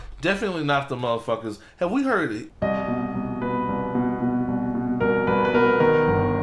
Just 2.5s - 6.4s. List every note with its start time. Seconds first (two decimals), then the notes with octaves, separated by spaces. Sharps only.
2.62 C2 D#5
2.88 B2
3.15 C2
3.42 B2 B4
3.69 C2
3.95 B2
4.21 B2
4.48 C2
4.75 B2
5.00 C2 A#4
5.27 C2 B4
5.45 B4
5.54 B2 A#4
5.80 D#3 A#4
6.08 G1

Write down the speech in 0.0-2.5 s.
Definitely not the motherfuckers. Have we heard?